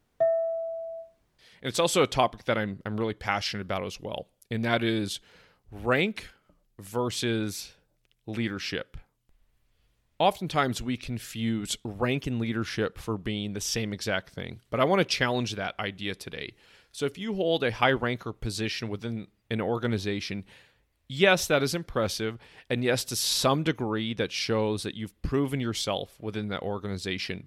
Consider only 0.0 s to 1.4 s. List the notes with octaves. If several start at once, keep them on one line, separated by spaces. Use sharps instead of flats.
E5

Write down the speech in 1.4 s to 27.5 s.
And it's also a topic that I'm, I'm really passionate about as well and that is rank versus leadership. Oftentimes, we confuse rank and leadership for being the same exact thing, but I want to challenge that idea today. So, if you hold a high ranker position within an organization, yes, that is impressive. And yes, to some degree, that shows that you've proven yourself within that organization.